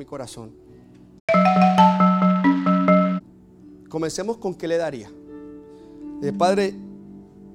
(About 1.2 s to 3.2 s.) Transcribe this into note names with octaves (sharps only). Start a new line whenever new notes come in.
E5
F#3
F#5
F#3
F#5
F#3 A5
F#3
F#3
C#4
F#3
F#3